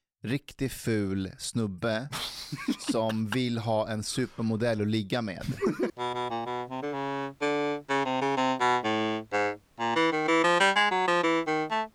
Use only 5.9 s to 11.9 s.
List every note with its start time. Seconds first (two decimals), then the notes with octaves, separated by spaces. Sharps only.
5.98 B2
6.14 B2
6.30 A#2
6.46 B2
6.70 C3
6.82 D3
6.93 C#3
7.41 D3
7.89 C#3
8.05 C3
8.21 C#3
8.37 C3
8.60 B2
8.84 A2
9.33 G#2
9.80 A#2
9.96 E3
10.12 D#3
10.28 E3
10.44 F3
10.60 G3
10.76 G#3
10.91 F#3
11.07 F3
11.23 E3
11.47 D#3
11.71 A3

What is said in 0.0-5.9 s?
riktigt ful snubbe som vill ha en supermodell att ligga med.